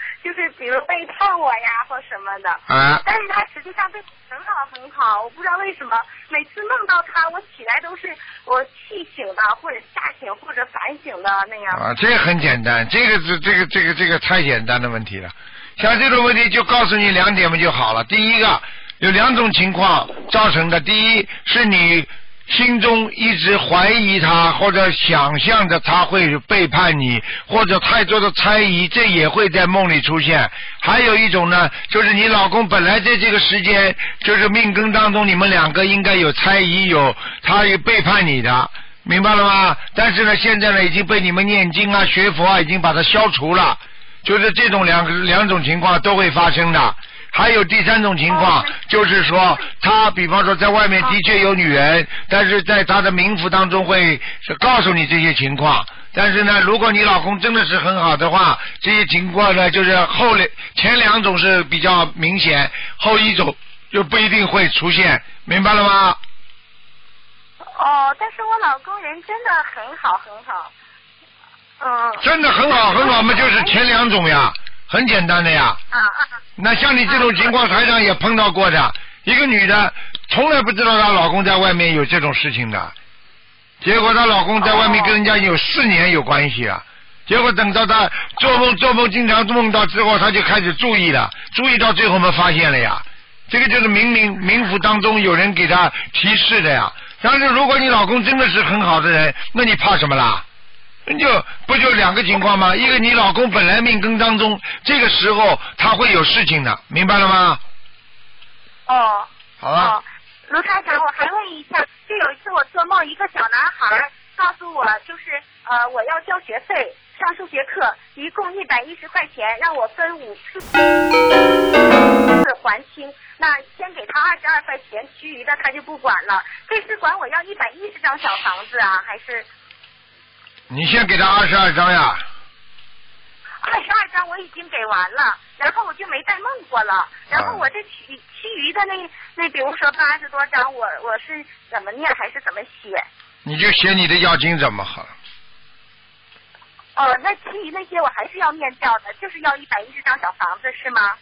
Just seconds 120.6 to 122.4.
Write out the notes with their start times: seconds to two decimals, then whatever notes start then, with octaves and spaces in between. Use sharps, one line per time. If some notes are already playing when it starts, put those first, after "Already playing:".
120.74 D#4 F4 D5
121.11 B4 A#5
121.30 D4 F#4 G4 C5 D#5 G7
121.73 B3 E4 F4 A#4 D5
121.90 A3 C4 C#4 B4 C#5 G#5
122.28 F#3 B3 C#4 E4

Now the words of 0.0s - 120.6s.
就是比如背叛我呀或什么的。啊，但是他实际上对我很好很好，我不知道为什么每次梦到他，我起来都是我气醒的，或者吓醒，或者反省的那样。啊，这个很简单，这个是这个这个这个太简单的问题了。像这种问题就告诉你两点不就好了？第一个有两种情况造成的，第一是你心中一直怀疑他，或者想象着他会背叛你，或者太多的猜疑，这也会在梦里出现。还有一种呢，就是你老公本来在这个时间，就是命根当中，你们两个应该有猜疑，有他有背叛你的。明白了吗？但是呢，现在呢已经被你们念经啊、学佛啊，已经把它消除了。就是这种两两种情况都会发生的。还有第三种情况，就是说他比方说在外面的确有女人，但是在他的冥府当中会是告诉你这些情况。但是呢，如果你老公真的是很好的话，这些情况呢，就是后两前两种是比较明显，后一种就不一定会出现，明白了吗？哦，但是我老公人真的很好很好。嗯。真的很好很好嘛，就是前两种呀，很简单的呀。啊啊。那像你这种情况，台上也碰到过的，一个女的从来不知道她老公在外面有这种事情的，结果她老公在外面跟人家有四年有关系啊，结果等到她做梦做梦经常梦到之后，她就开始注意了，注意到最后我们发现了呀，这个就是冥冥冥府当中有人给她提示的呀。但是如果你老公真的是很好的人，那你怕什么啦？那就不就两个情况吗？一个你老公本来命根当中这个时候他会有事情的，明白了吗？哦。好了，哦，卢台长，我还问一下，就有一次我做梦，一个小男孩告诉我，就是呃我要交学费，上数学课，一共一百一十块钱，让我分五次